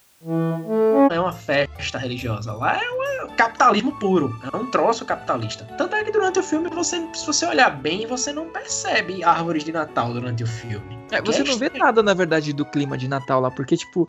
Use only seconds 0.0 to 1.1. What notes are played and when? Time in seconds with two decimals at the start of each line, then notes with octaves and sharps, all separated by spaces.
0.23 E3
0.66 A3
0.92 C#4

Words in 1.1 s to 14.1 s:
é uma festa religiosa. Lá é um capitalismo puro. É um troço capitalista. Tanto é que durante o filme, você, se você olhar bem, você não percebe árvores de Natal durante o filme. É, você Que não vê nada, na verdade, do clima de Natal lá, porque, tipo,